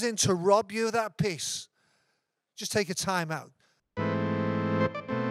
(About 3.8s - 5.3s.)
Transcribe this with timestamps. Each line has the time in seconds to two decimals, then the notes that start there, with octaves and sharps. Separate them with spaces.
3.97 G#2 E3 A3 C4 B4
4.81 C5
4.95 D5
5.09 B2 A3 C4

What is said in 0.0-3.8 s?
in to rob you of that peace, just take a timeout.